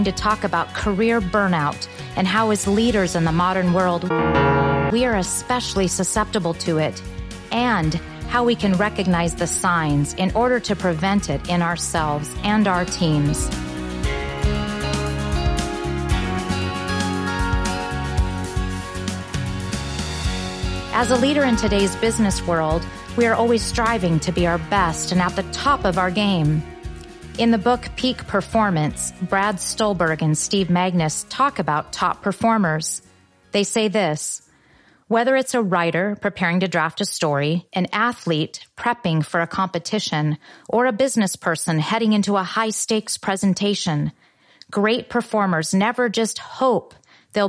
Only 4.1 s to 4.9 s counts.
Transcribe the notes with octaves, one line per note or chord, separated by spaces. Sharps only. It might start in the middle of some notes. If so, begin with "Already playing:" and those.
Already playing: E3 A#4
D#2
C#3